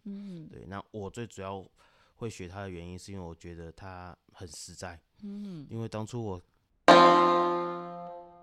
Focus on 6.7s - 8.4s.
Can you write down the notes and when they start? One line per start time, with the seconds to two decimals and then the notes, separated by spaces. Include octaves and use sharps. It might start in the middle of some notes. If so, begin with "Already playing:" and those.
6.88 F3 C4 F4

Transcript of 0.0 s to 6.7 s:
嗯，对。那我最主要会学它的原因，是因为我觉得它很实在。嗯，因为当初我